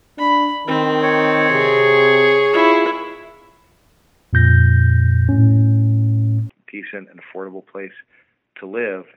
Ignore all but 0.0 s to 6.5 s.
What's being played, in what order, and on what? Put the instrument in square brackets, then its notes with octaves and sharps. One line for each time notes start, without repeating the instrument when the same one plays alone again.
[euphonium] D4 [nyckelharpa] B5
[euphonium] D#3 [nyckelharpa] C4
[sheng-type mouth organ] C#5
[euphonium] C3 [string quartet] G#4
[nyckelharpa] E4 [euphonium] F4
[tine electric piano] F2 A#2 G6 A#6
A2 C#4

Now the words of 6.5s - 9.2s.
decent, and affordable place to live.